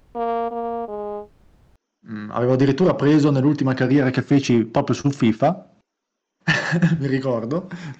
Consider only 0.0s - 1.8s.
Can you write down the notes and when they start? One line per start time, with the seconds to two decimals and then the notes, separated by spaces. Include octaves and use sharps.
0.15 A#3
0.51 A#3
0.88 G#3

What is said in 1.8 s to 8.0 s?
mh, mm, avevo addirittura preso nell'ultima carriera che feci proprio su FIFA, mi ricordo,